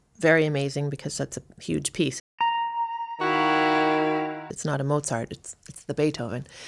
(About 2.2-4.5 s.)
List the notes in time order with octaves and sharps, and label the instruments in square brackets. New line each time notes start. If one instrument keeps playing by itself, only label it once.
[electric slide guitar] A#5
[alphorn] D#3 [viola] E4 F5 [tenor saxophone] F#4